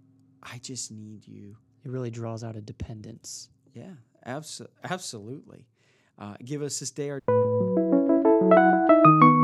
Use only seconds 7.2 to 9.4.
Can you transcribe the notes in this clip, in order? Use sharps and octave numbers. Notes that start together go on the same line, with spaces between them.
A2 B4
A2
F#3
E4
C#4
E4
E4 A4
F#3
E5
E4 F#5
E4
D#4 E5
D#3 D#6
B3 C#6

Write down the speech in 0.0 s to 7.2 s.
I just need you. It really draws out a dependence. Yeah, abso- absolutely. Uh, give us this day our